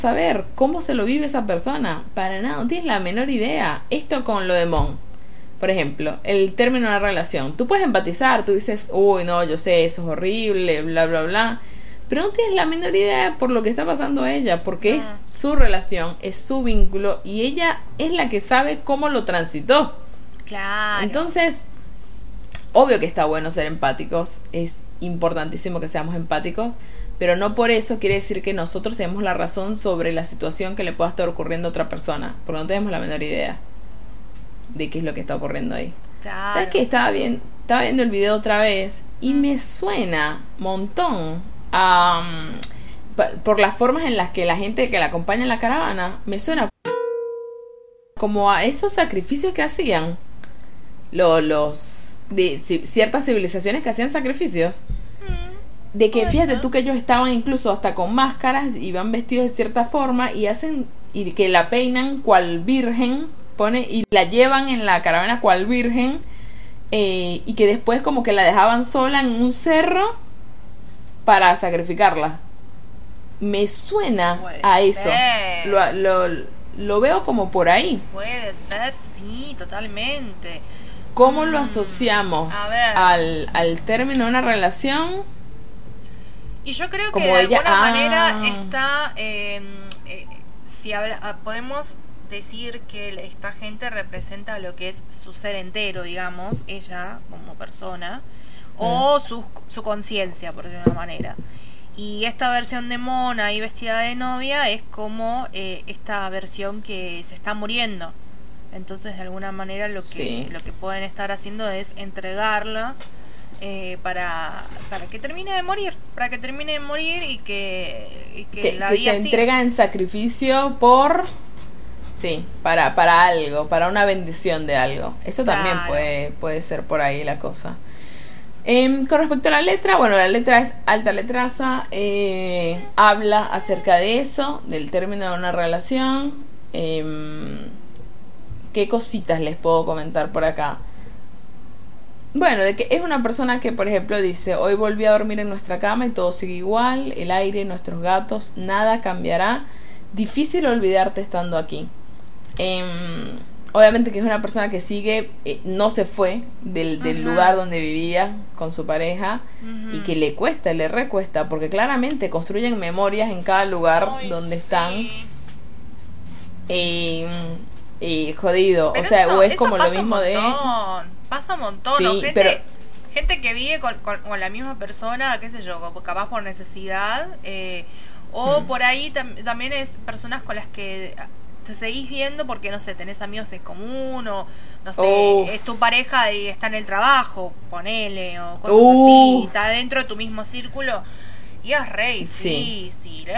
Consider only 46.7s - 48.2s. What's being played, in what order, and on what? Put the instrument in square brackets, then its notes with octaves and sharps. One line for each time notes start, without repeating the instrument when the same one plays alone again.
[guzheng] A#4 B4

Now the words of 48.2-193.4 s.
como a esos sacrificios que hacían los, los de ciertas civilizaciones que hacían sacrificios. De que fíjate tú que ellos estaban incluso hasta con máscaras y van vestidos de cierta forma y hacen y que la peinan cual virgen pone y la llevan en la caravana cual virgen eh, y que después como que la dejaban sola en un cerro para sacrificarla me suena a eso lo, lo, lo, veo como por ahí puede ser sí totalmente ¿Cómo lo mm. asociamos al, al término de una relación? Y yo creo que de alguna manera ah. está, em, eh, si habla, ah, podemos decir que esta gente representa lo que es su ser entero, digamos, ella como persona, o su, su conciencia, por decirlo de una manera. Y esta versión de Mona y vestida de novia es como eh, esta versión que se está muriendo. Entonces, de alguna manera, lo que, lo que pueden estar haciendo es entregarla eh, para, para que termine de morir. Para que termine de morir y que, que, la que se entrega en sacrificio por. Sí, para, para algo, para una bendición de algo. Eso también puede, puede ser por ahí la cosa. Em, con respecto a la letra, bueno, la letra es alta letraza, eh, habla acerca de eso, del término de una relación. Em, ¿Qué cositas les puedo comentar por acá? Bueno, de que es una persona que, por ejemplo, dice, hoy volví a dormir en nuestra cama y todo sigue igual, el aire, nuestros gatos, nada cambiará. Difícil olvidarte estando aquí. Em, obviamente que es una persona que sigue, eh, no se fue del, lugar donde vivía con su pareja y que le cuesta, le recuesta, porque claramente construyen memorias en cada lugar donde están. Y, jodido, o sea, o es como lo mismo de... Pasa un montón, gente, gente que vive con, con, la misma persona, qué sé yo, capaz por necesidad, eh, o mm. por ahí también es personas con las que te seguís viendo porque, no sé, tenés amigos en común o, no sé, es tu pareja y está en el trabajo, ponele, o cosas así, está dentro de tu mismo círculo. Y es re difícil,